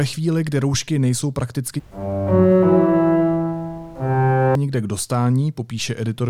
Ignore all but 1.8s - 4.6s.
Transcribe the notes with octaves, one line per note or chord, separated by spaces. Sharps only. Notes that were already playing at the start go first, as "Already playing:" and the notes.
G2
F#3
E3
C3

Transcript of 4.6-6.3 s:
nikde k dostání, popíše editor